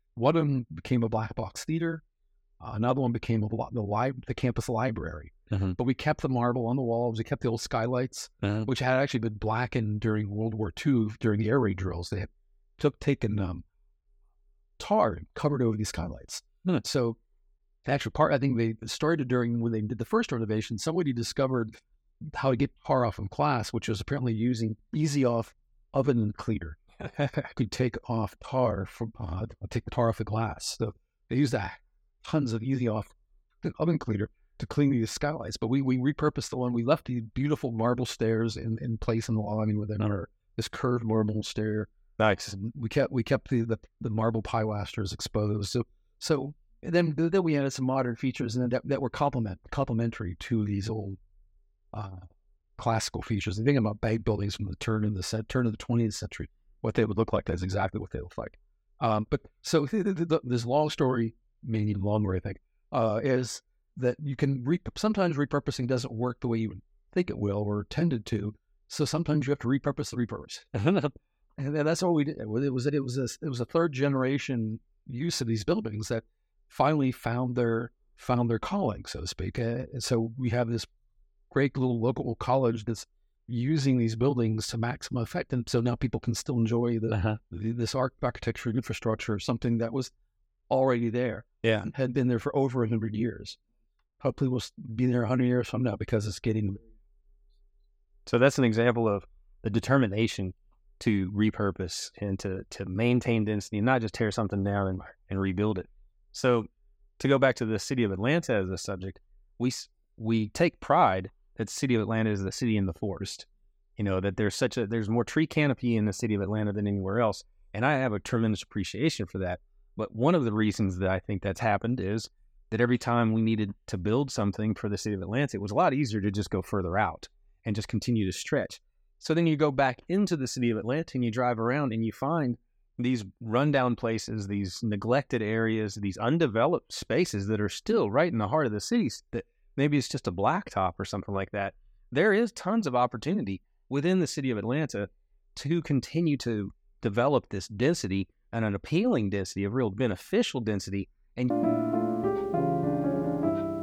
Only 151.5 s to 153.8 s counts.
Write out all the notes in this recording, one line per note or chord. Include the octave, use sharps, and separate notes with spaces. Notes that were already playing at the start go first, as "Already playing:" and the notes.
Already playing: A#2 A3 D4 F4
A#2 E4
A3 F4
C#2 G4
C#3 E3 F4
C#2 D4
C#4
C#3 E3
D4
G2 E4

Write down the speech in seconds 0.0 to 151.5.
One of them became a black box theater. Uh, another one became a, the, li- the campus library. Uh-huh. But we kept the marble on the walls. We kept the old skylights, uh-huh. which had actually been blackened during World War II during the air raid drills. They had took taken um, tar and covered over these skylights. Uh-huh. So the actual part, I think they started during when they did the first renovation. Somebody discovered how to get tar off of glass, which was apparently using Easy-Off oven cleaner. could take off tar from uh, take the tar off the glass. So they used that tons of Easy-Off oven cleaner to clean these skylights. But we we repurposed the one. We left the beautiful marble stairs in, in place in the lobby with another this curved marble stair. Nice. And we kept we kept the, the, the marble pilasters exposed. So so then then we added some modern features and that, that were complement complementary to these old uh, classical features. The thing about bank buildings from the turn of the turn of the 20th century, what they would look like. That's exactly what they look like. Um, but so this long story, maybe longer, I think, uh, is that you can re- sometimes repurposing doesn't work the way you think it will or tended to. So sometimes you have to repurpose the repurpose, and that's what we did. It was that it was a, it was a third generation use of these buildings that finally found their found their calling, so to speak. Uh, so we have this great little local college that's using these buildings to maximum effect, and so now people can still enjoy the, uh-huh. the this architecture infrastructure, something that was already there. Yeah, had been there for over a hundred years hopefully we'll be there 100 years from now because it's getting. So that's an example of the determination to repurpose and to, to maintain density, and not just tear something down and, and rebuild it. So to go back to the city of Atlanta as a subject, we, we take pride that the city of Atlanta is the city in the forest. You know, that there's such a, there's more tree canopy in the city of Atlanta than anywhere else. And I have a tremendous appreciation for that. But one of the reasons that I think that's happened is that every time we needed to build something for the city of Atlanta, it was a lot easier to just go further out and just continue to stretch. So then you go back into the city of Atlanta and you drive around and you find these rundown places, these neglected areas, these undeveloped spaces that are still right in the heart of the city that maybe it's just a blacktop or something like that. There is tons of opportunity within the city of Atlanta to continue to develop this density and an appealing density, a real beneficial density and